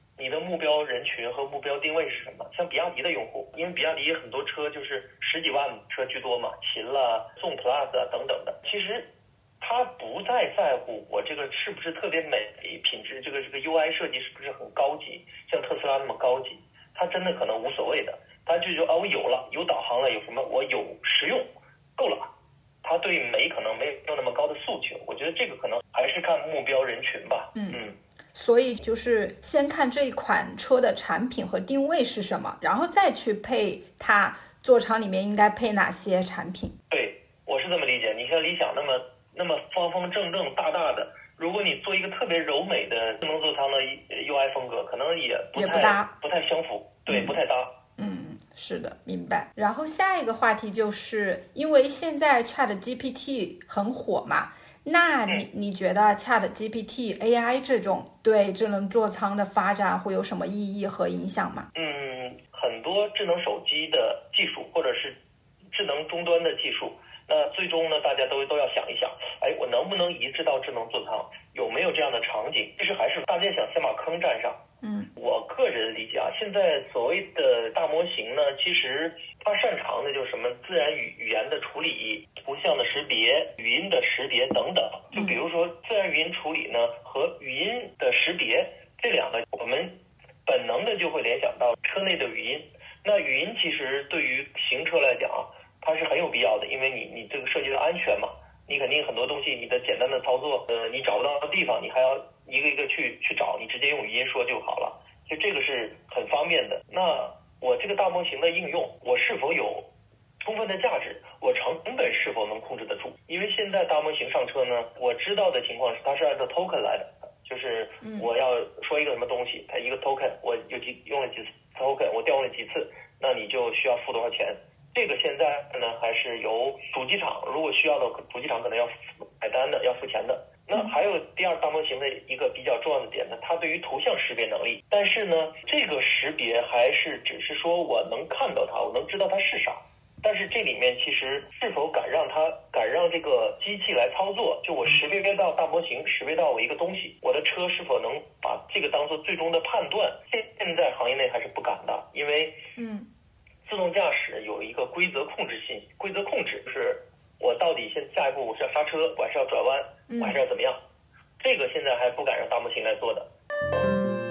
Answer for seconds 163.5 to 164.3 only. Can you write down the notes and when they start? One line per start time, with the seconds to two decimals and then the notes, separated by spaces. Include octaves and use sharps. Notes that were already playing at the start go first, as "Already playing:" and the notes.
Already playing: D5
163.61 F1
163.72 C5
163.83 G3
164.04 A#2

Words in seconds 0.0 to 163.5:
你的目标人群和目标定位是什么？像比亚迪的用户，因为比亚迪很多车就是十几万车居多嘛，秦啦、宋 Plus 啊等等的，其实 他不再在乎我这个是不是特别美，品质这个这个 UI 设计是不是很高级，像特斯拉那么高级，他真的可能无所谓的，他就说啊，我有了，有导航了，有什么，我有实用，够了。他对美可能没有那么高的诉求，我觉得这个可能还是看目标人群吧。嗯嗯，所以就是先看这一款车的产品和定位是什么，然后再去配它座舱里面应该配哪些产品。对，我是这么理解。你像理想那么那么方方正正大大的，如果你做一个特别柔美的智能座舱的 UI 风格，可能也不太也不搭不太相符，对，嗯不太搭。嗯，是的，明白。然后下一个话题就是因为现在 Chat GPT 很火嘛，那你你觉得 Chat GPT AI 这种对智能座舱的发展会有什么意义和影响吗？嗯，很多智能手机的技术或者是智能终端的技术，那最终呢，大家都都要想一想，哎，我能不能移植到智能座舱？有没有这样的场景？其实还是大家想先把坑占上。嗯，我个人理解啊，现在所谓的大模型呢，其实它擅长的就是什么自然语语言的处理、图像的识别、语音的识别等等。就比如说自然语音处理呢和语音的识别这两个，我们本能的就会联想到车内的语音。那语音其实对于行车来讲啊，它是很有必要的，因为你你这个涉及到安全嘛。你肯定很多东西，你的简单的操作，呃，你找不到地方，你还要一个一个去去找，你直接用语音说就好了，就这个是很方便的。那我这个大模型的应用，我是否有充分的价值？我成本是否能控制得住？因为现在大模型上车呢，我知道的情况是它是按照 token 来的，就是 我要说一个什么东西，它一个 token，我有几用了几次 token，我调用了几次，那你就需要付多少钱？这个现在呢，还是由主机厂，如果需要的，主机厂可能要买单的，要付钱的。那还有第二大模型的一个比较重要的点呢，它对于图像识别能力，但是呢，这个识别还是只是说我能看到它，我能知道它是啥，但是这里面其实是否敢让它敢让这个机器来操作，就我识别到大模型识别到我一个东西，我的车是否能把这个当做最终的判断？现现在行业内还是不敢的，因为嗯。自动驾驶有一个规则控制性，规则控制就是我到底现下一步我是要刹车，我还是要转弯，我还是要怎么样？这个现在还不敢让大模型来做的，